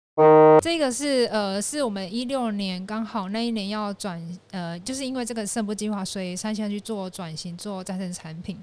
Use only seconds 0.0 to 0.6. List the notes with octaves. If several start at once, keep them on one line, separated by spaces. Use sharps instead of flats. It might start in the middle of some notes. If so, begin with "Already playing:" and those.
D#3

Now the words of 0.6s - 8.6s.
这个是呃，是我们一六年刚好那一年要转呃，就是因为这个圣部计划，所以三线去做转型做再生产品。